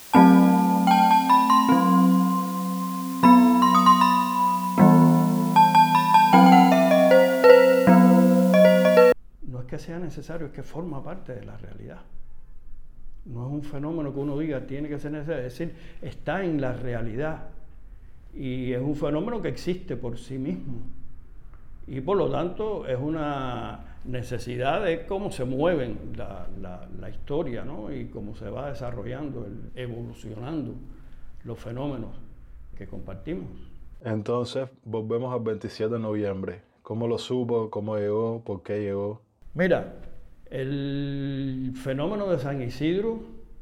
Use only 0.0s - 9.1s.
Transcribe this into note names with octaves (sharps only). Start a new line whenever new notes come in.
F#3 A3 C4 A5
G5
A5
A5
B5
C6
F#3 C4
F#3 B3 B5
C6
D#6
C6
B5
E3 G3 B3
A5
A5
B5
A5
F#3 C4 G5
G5
F#5
E5
D#5
C5
B4
C5
F#3 B3
D#5
C5
D#5
B4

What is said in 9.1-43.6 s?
No es que sea necesario, es que forma parte de la realidad. No es un fenómeno que uno diga tiene que ser necesario, es decir, está en la realidad y es un fenómeno que existe por sí mismo y por lo tanto es una necesidad de cómo se mueven la, la, historia ¿no? y cómo se va desarrollando, evolucionando los fenómenos que compartimos. Entonces, volvemos al 27 de noviembre. ¿Cómo lo supo? ¿Cómo llegó? ¿Por qué llegó? Mira, el fenómeno de San Isidro